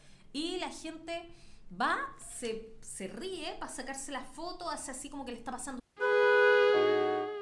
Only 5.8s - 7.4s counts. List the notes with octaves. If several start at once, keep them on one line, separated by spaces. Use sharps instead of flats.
G#4 B4
A2 D#4 F#4